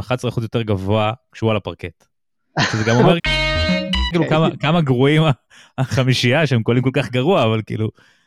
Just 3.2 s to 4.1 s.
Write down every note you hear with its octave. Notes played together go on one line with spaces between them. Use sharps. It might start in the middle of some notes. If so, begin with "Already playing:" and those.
F#1 D#4
E2
F#3
C2 B5